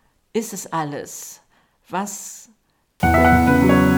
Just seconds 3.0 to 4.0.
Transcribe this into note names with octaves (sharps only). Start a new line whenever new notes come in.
E2 F#5
B3 E5
F#5
E2
C#3 B4
F#3
C#5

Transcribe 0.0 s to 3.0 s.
ist es alles, was